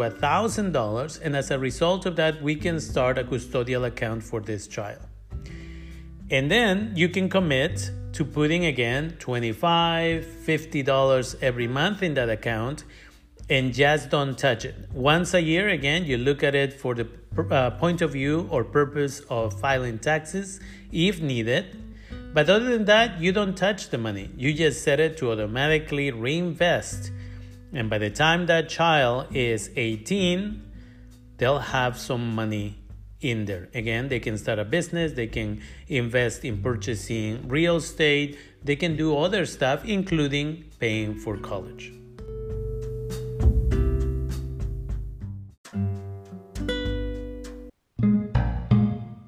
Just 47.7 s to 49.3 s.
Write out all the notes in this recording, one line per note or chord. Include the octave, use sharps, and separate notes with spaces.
A#2 G#3
A#1
A#2 G#3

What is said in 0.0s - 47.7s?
a thousand dollars and as a result of that we can start a custodial account for this child. And then you can commit to putting again 25 50 dollars every month in that account and just don't touch it. Once a year again you look at it for the uh, point of view or purpose of filing taxes if needed but other than that, you don't touch the money. You just set it to automatically reinvest. And by the time that child is 18, they'll have some money in there. Again, they can start a business, they can invest in purchasing real estate, they can do other stuff, including paying for college.